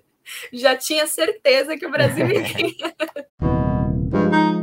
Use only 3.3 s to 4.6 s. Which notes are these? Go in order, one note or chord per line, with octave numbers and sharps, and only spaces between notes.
D#1 C2 B2 E3
G2 F3 G#3
D#4